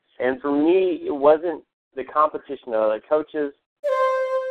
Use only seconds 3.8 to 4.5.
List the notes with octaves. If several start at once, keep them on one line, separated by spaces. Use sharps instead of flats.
D5
C5